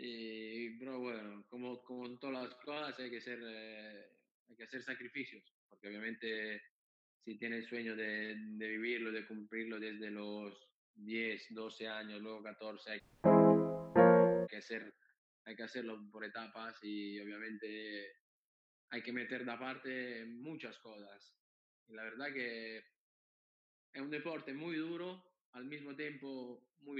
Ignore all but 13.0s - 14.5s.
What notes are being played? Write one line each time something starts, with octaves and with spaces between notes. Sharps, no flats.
E3 G#3 C4 E4 G#4
F3 A#3 F4 A#4 C#5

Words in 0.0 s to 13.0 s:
pero bueno, como, como en todas las cosas hay que, ser, eh, hay que hacer sacrificios, porque obviamente si tiene el sueño de, de, vivirlo, de cumplirlo desde los 10, 12 años, luego 14, hay